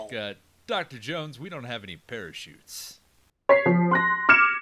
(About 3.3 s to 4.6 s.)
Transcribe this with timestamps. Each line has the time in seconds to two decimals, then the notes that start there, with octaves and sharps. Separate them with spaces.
3.49 C#5 B6 C7
3.66 F3
3.91 C6 F#6 A#6
4.29 D6 F6 G#6 C#7 E7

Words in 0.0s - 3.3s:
like, uh, Dr. Jones, we don't have any parachutes.